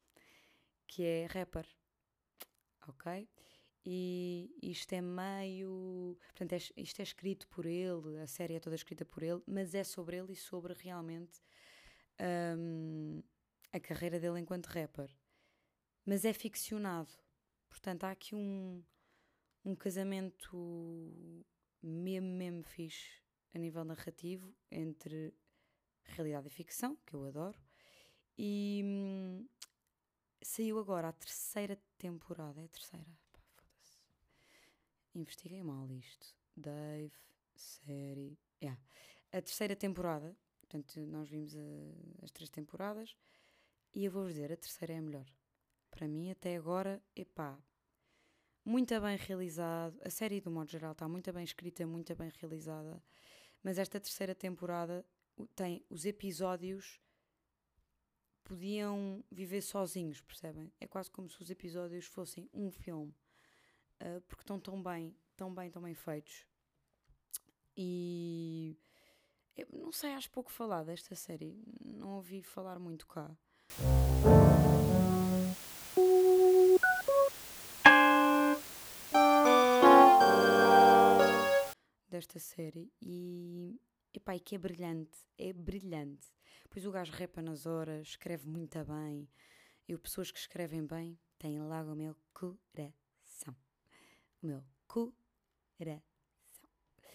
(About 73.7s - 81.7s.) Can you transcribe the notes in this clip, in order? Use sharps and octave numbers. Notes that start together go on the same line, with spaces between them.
C2
D#2 G#2 D3 F3 A3
F#3
F#4
F#5
C#5
D4 C5 G#5
D4 G5 E6
B3 D6
A3 C4 C#4 F4
G2 F#3 A#3 G6
G5 A#5 B5
C#5 F5 D#6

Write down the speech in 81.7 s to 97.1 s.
desta série e e que é brilhante, é brilhante. Pois o gajo repa nas horas, escreve muito bem. Eu, pessoas que escrevem bem, têm logo o meu coração. O meu coração.